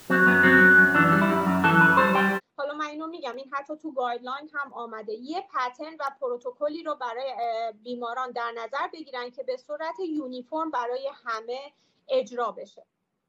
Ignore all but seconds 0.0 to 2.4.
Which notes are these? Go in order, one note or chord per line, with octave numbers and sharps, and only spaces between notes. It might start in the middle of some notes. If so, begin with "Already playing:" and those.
F#3 C4
F#2 B3
F#3 C4
F#2
F#2
E3 D4
G3
E4
F#2
F#2
E3 A4
F#2 B4
G3 C5
G3 G5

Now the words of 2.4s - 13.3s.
حالا من اینو میگم این حتی تو guideline هم آمده. یه pattern و protocol ی رو برای بیماران در نظر بگیرن که به صورت uniform برای همه اجرا بشه.